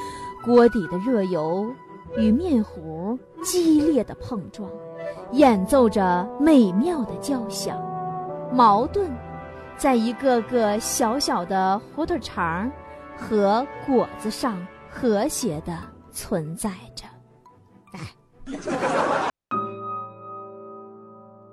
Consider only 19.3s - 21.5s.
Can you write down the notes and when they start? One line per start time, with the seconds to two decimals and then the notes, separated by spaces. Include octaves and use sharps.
19.51 A2 G3 D#6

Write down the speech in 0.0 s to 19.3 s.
锅底的热油与面糊激烈的碰撞，演奏着美妙的交响。矛盾，在一个个小小的火腿肠和果子上和谐的存在着。哎，